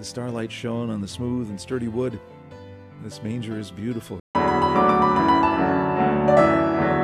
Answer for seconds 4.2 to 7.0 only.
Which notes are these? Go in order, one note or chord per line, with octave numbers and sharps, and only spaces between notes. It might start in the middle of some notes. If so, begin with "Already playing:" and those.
E2 D3 F#3 B5
B5
B5
D2 D3 F#3 D6
D6
B5
F#2 E3 B5
B5
A5
F#2 D3 F#3
D2 D3 F#3
D5
F#2 E3 E5
E2 D3 F#3